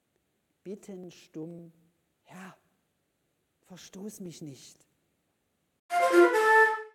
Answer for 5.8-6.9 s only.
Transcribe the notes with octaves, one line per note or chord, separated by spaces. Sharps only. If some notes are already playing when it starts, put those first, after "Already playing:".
F5
C5
F4
B4
A4